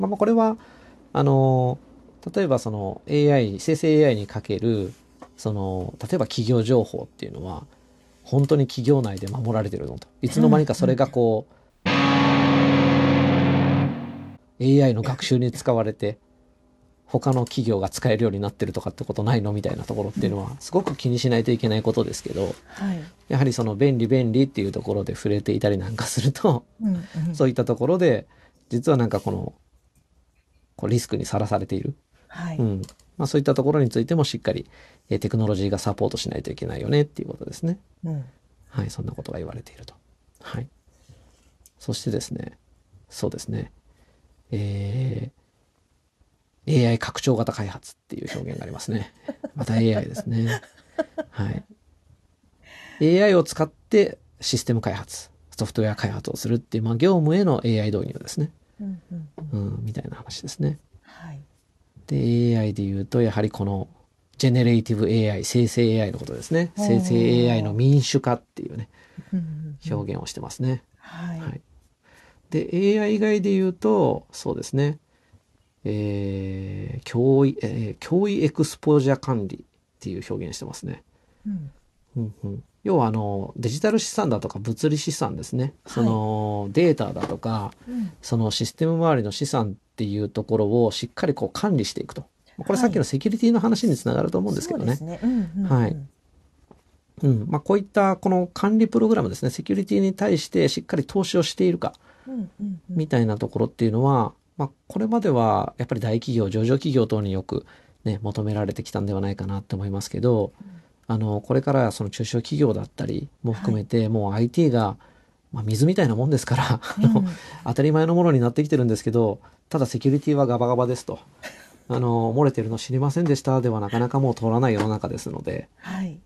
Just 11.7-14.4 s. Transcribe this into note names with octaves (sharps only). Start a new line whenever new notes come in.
G2 C#3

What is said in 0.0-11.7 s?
まあ、まあこれは、あの、例えばその AI、生成 AI にかける、その、例えば企業情報っていうのは、本当に企業内で守られてるのと。いつの間にかそれがこ